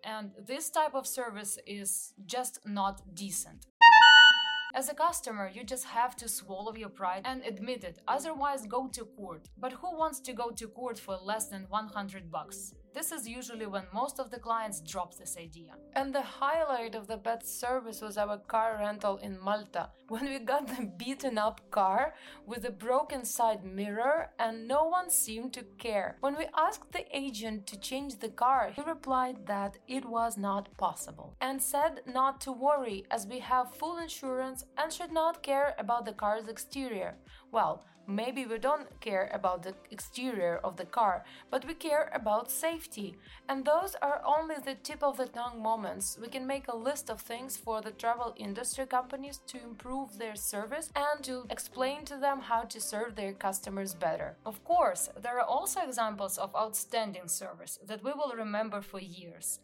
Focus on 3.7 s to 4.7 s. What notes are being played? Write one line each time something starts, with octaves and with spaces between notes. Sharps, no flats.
A#5
A5
F#6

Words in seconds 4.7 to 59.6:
As a customer, you just have to swallow your pride and admit it, otherwise, go to court. But who wants to go to court for less than 100 bucks? This is usually when most of the clients drop this idea. And the highlight of the best service was our car rental in Malta, when we got the beaten up car with a broken side mirror and no one seemed to care. When we asked the agent to change the car, he replied that it was not possible and said not to worry as we have full insurance and should not care about the car's exterior. Well, maybe we don't care about the exterior of the car, but we care about safety. And those are only the tip of the tongue moments. We can make a list of things for the travel industry companies to improve their service and to explain to them how to serve their customers better. Of course, there are also examples of outstanding service that we will remember for years,